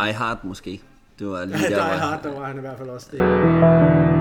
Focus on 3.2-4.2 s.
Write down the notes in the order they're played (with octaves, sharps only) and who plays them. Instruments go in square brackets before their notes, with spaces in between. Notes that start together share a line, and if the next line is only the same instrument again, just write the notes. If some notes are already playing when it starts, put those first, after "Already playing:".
Already playing: [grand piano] E1 E2 B2 [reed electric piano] F#3 F#4 G#4 A4 B4
[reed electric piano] E3 E4
E3 E4
D3 D4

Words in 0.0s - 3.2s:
Die Hard måske. Det var lige Ja, der, er hard, der var han i hvert fald også, det